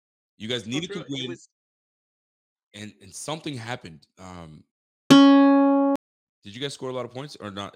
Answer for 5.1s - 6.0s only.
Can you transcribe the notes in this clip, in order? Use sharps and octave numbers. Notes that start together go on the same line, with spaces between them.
C#4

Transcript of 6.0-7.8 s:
did you guys score a lot of points or not?